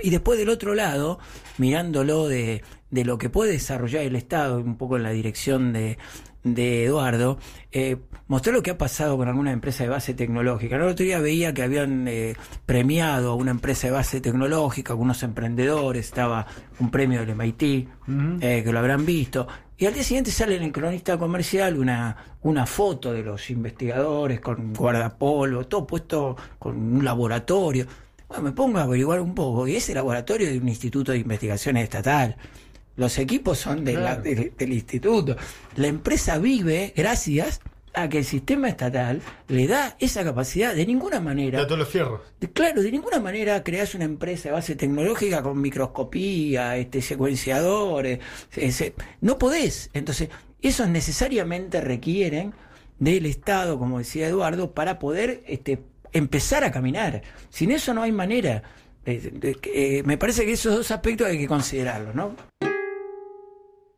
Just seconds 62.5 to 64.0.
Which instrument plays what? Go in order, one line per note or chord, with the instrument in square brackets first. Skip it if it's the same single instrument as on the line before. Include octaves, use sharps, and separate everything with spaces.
[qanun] G4 G#4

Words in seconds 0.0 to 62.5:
Y después del otro lado, mirándolo de, de lo que puede desarrollar el Estado, un poco en la dirección de, de Eduardo, eh, mostró lo que ha pasado con algunas empresas de base tecnológica. El otro día veía que habían eh, premiado a una empresa de base tecnológica, algunos emprendedores, estaba un premio del MIT, eh, que lo habrán visto. Y al día siguiente sale en el cronista comercial una, una foto de los investigadores con guardapolvo, todo puesto con un laboratorio. Bueno, me pongo a averiguar un poco, y ese laboratorio de un instituto de investigaciones estatal. Los equipos son de la- Claro. de- del instituto. La empresa vive gracias a que el sistema estatal le da esa capacidad. De ninguna manera. De todos los fierros. De- Claro, de ninguna manera creas una empresa de base tecnológica con microscopía, este, secuenciadores. ese- no podés. Entonces, esos necesariamente requieren del Estado, como decía Eduardo, para poder este, empezar a caminar. Sin eso no hay manera. Eh, eh, me parece que esos dos aspectos hay que considerarlos, ¿no?